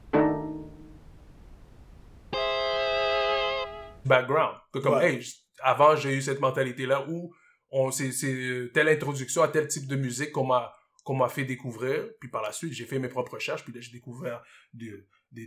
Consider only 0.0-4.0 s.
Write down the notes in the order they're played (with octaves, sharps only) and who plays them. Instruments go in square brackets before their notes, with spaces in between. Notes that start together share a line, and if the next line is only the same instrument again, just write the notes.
[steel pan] D#3 A3 D4 D#4 F#4 A4
[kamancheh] G#4 E5 [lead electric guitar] C5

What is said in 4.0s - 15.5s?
background. Que comme, Ouais. hey, avant, j'ai eu cette mentalité-là où on, c'est, c'est euh, telle introduction à tel type de musique qu'on m'a, qu'on m'a fait découvrir. Puis par la suite, j'ai fait mes propres recherches, puis là, j'ai découvert de- des,